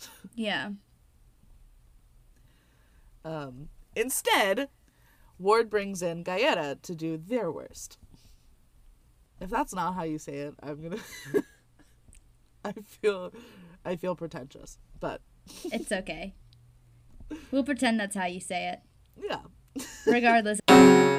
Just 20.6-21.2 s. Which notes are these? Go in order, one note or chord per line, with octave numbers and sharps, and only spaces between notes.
C#3 F#3 C4 F#4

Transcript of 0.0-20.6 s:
Yeah. Um, instead, Ward brings in Gaeta to do their worst. If that's not how you say it, I'm gonna. I feel, I feel pretentious, but It's okay. we'll pretend that's how you say it, yeah, regardless